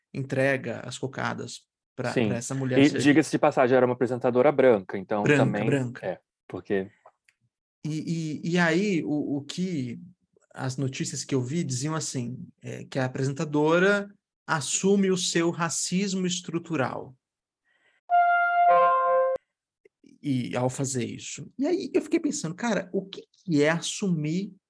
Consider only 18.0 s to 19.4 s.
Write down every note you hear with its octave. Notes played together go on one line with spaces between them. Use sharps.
F5
C5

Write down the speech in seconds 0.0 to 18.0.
entrega as cocadas para essa mulher. E diga-se de passagem, era uma apresentadora branca, então branca, também. Branca. É, porque. E, e, e aí, o, o que as notícias que eu vi diziam assim: é, que a apresentadora assume o seu racismo estrutural